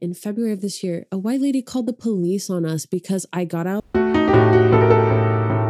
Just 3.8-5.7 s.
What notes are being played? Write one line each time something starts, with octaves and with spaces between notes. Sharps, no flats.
A3 F#4
D#4
G4
A2 F#4
F#4
A2 A4
A#4
A4
A2
A2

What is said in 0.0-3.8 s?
in February of this year, a white lady called the police on us because I got out